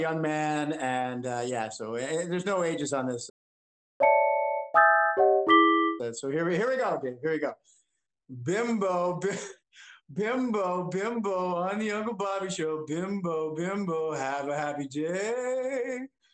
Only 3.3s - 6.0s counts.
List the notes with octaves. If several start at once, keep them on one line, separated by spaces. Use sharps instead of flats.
C#5 D5 E5 A5 C#7
E5 G#5 D#6 E6 G6 A6
G4 C#5 D#5 F#5
E4 G#4 D6 B6 G7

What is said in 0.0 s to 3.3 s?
young man. And uh, yeah, so uh, there's no ages on this.